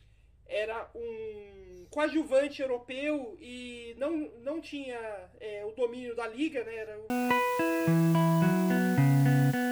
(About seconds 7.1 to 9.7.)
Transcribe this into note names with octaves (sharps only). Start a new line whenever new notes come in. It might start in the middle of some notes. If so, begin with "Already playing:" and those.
Already playing: B3
B4
E4
E3
E4
F#3
B3
C#3
B3
B3